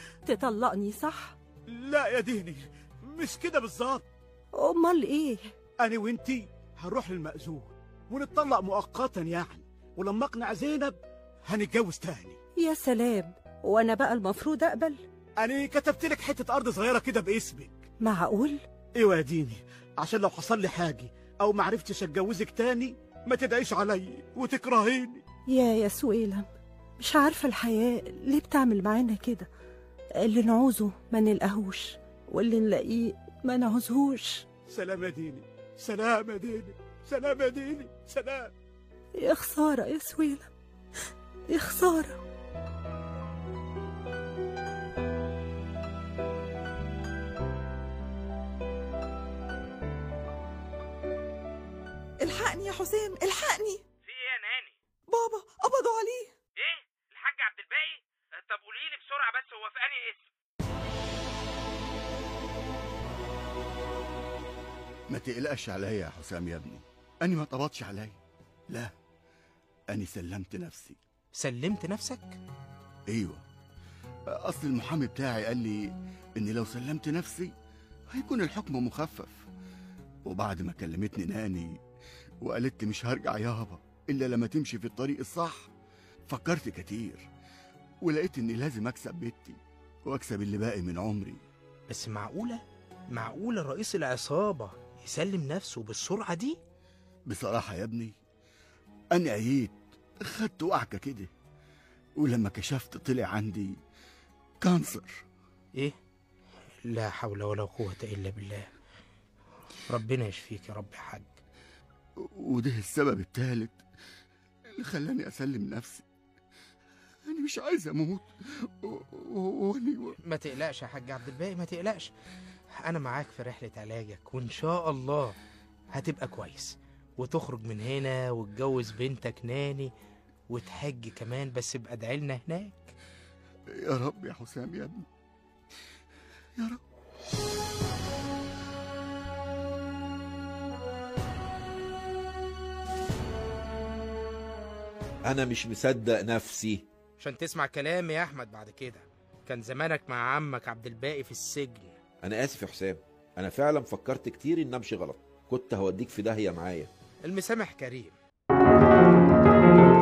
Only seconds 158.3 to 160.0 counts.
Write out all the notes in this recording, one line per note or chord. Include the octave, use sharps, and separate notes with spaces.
C#3 F#4
F#4
D#2
G#4
D#2 G4
F#4
F3 G4
C#3
D#2
D#2 G#4
F3
C3 A4